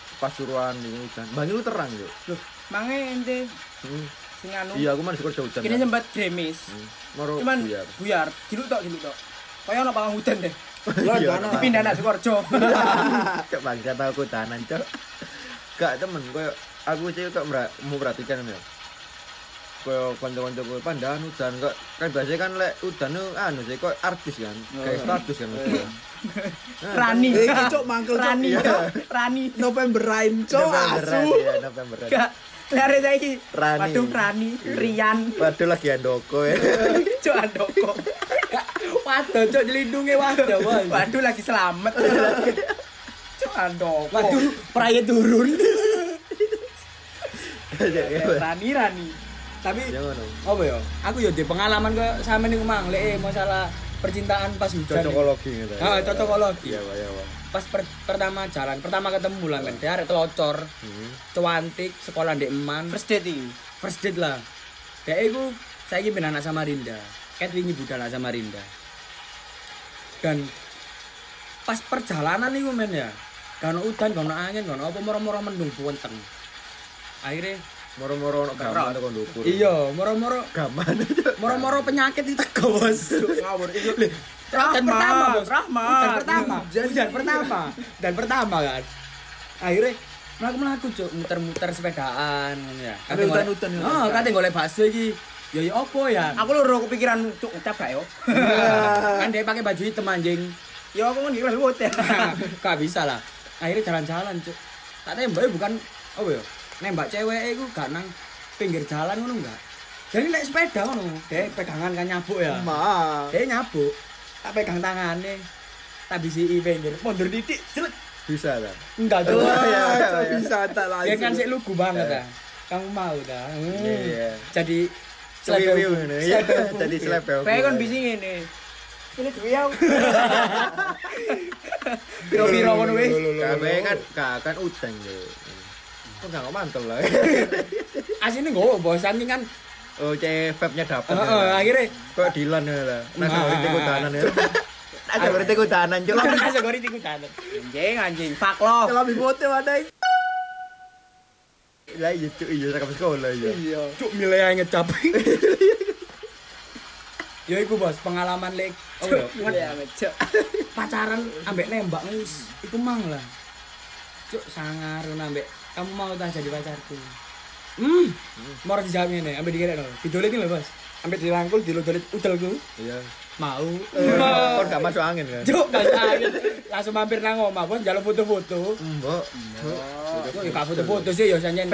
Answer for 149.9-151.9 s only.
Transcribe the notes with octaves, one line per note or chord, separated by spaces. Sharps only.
F#5 F#6